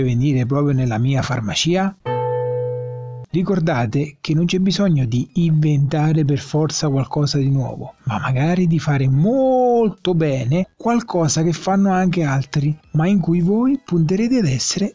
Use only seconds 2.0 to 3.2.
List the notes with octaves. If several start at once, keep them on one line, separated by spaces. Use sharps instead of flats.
B2 A4 G6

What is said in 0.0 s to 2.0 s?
venire proprio nella mia farmacia?